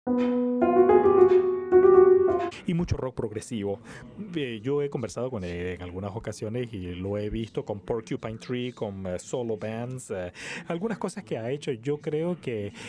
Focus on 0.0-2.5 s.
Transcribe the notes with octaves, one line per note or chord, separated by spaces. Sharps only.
B3
F4
F#4
G#4
G4
F#4
F#4
G4
F#4
F4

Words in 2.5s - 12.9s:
y mucho rock progresivo. Eh, yo he conversado con él en algunas ocasiones y lo he visto con Porcupine Tree, con eh, solo bands, eh, algunas cosas que ha hecho. Yo creo que